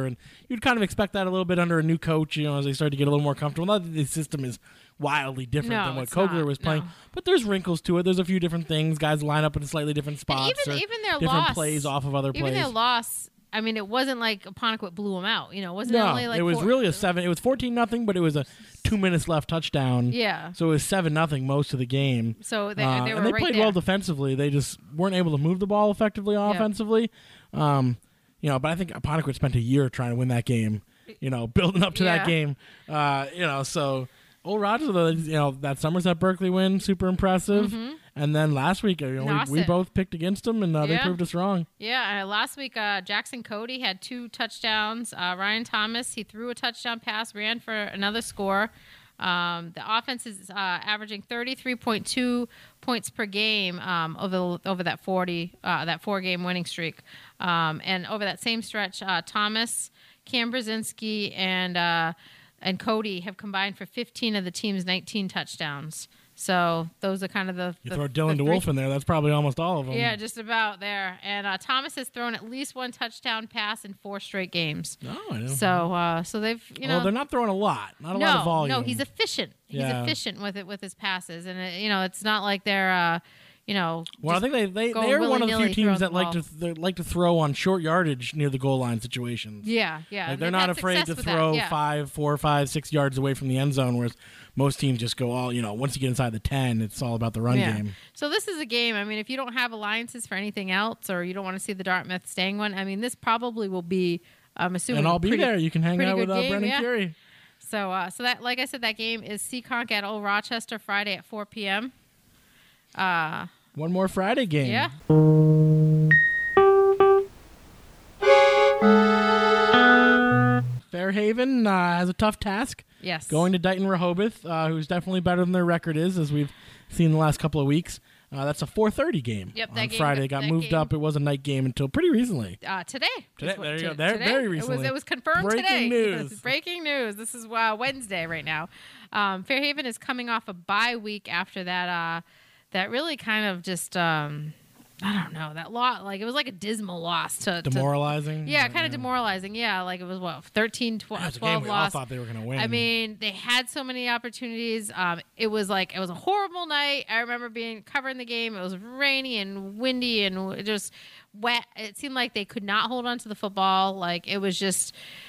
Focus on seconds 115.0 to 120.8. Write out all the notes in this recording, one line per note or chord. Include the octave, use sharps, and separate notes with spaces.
D#3
A#6
G4
G4
G4 G#4 C#5 C6 D6 F#6
G#3 G#4 A4 E5 F#5
B3
B2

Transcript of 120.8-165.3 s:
Fairhaven uh, has a tough task yes. going to Dighton Rehoboth, uh, who's definitely better than their record is, as we've seen the last couple of weeks. Uh, that's a 4:30 game Yep, on that game- Friday. It got that moved game- up. It was a night game until pretty recently. uh, today. Today, Just there you go. There- very It recently. was, it was confirmed Breaking today. news. Breaking news. This is uh, Wednesday right now. Um, Fairhaven is coming off a bye week after that. Uh, that really kind of just. Um, I don't know that lot. Like it was like a dismal loss to to- Demoralizing. Yeah, kind of demoralizing. Yeah, like it was what 13, 12, That was a game 12 we all loss. thought they were going to win. I mean, they had so many opportunities. Um, it was like it was a horrible night. I remember being covering the game. It was rainy and windy and just wet. It seemed like they could not hold on to the football. Like it was just.